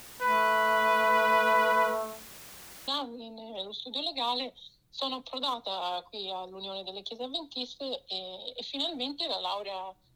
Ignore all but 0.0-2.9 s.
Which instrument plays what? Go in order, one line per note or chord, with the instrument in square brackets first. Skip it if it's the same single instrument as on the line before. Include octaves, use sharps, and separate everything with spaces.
[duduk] A3 [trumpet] B4